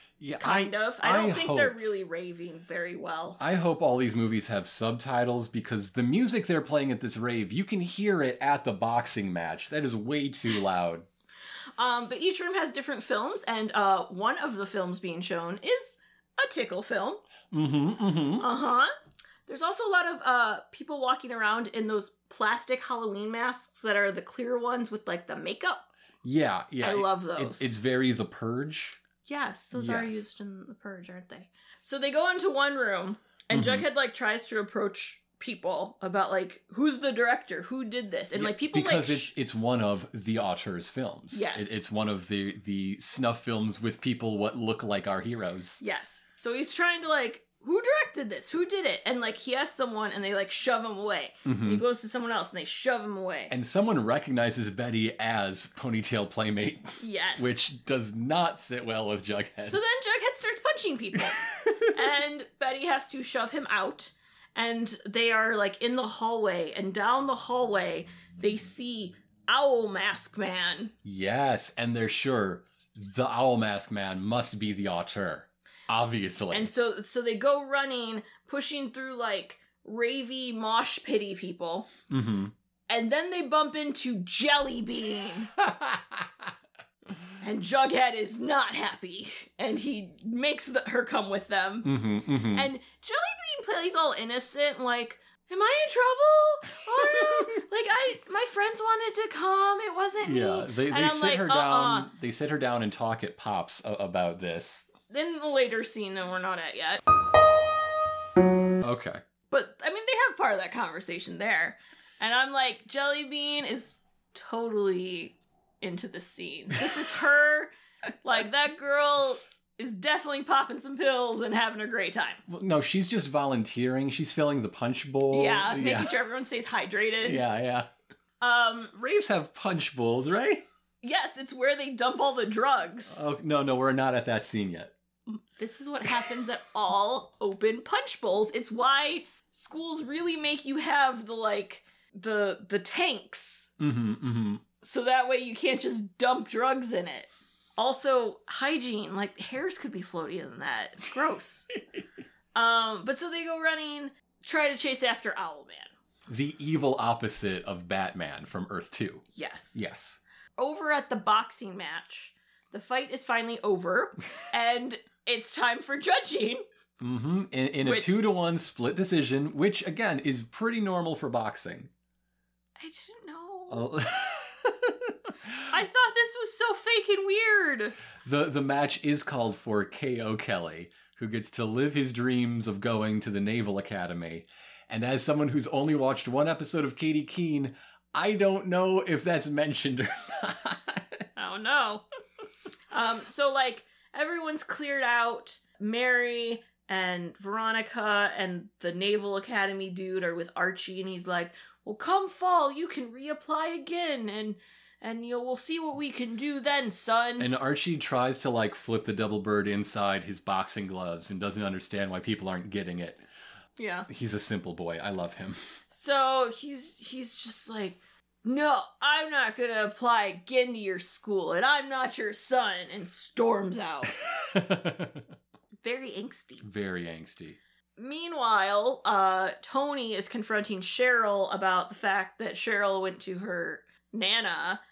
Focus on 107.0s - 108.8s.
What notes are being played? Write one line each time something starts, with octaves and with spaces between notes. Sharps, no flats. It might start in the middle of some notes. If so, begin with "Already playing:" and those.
D#6
D#5
F#3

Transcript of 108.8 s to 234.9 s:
Okay. But I mean, they have part of that conversation there, and I'm like, Jellybean is totally into the scene. This is her. Like that girl is definitely popping some pills and having a great time. Well, no, she's just volunteering. She's filling the punch bowl. yeah, making yeah. sure everyone stays hydrated. Yeah, yeah. Um, Raves have punch bowls, right? yes, it's where they dump all the drugs. Oh no, no, we're not at that scene yet. This is what happens at all open punch bowls. It's why schools really make you have the like the the tanks Mm-hmm. Mm-hmm. so that way you can't just dump drugs in it. Also, hygiene, like hairs could be floatier than that. It's gross. um, but so they go running, try to chase after Owlman. The evil opposite of Batman from Earth Two. Yes. Yes. Over at the boxing match, the fight is finally over, and it's time for judging. Mm-hmm. In, in a two to one split decision, which again is pretty normal for boxing. I didn't know. I thought this was so fake and weird. the the match is called for K.O. Kelly, who gets to live his dreams of going to the Naval Academy. And as someone who's only watched one episode of Katy Keene, I don't know if that's mentioned or not. Oh no. um, so like everyone's cleared out. Mary and Veronica and the Naval Academy dude are with Archie, and he's like, "Well, come fall, you can reapply again, and and you know we'll see what we can do then, son." And Archie tries to like flip the double bird inside his boxing gloves and doesn't understand why people aren't getting it. Yeah. He's a simple boy. I love him. So he's he's just like, no, I'm not gonna apply again to your school, and I'm not your son, and storms out. Very angsty. Very angsty. Meanwhile, uh, Tony is confronting Cheryl about the fact that Cheryl went to her nana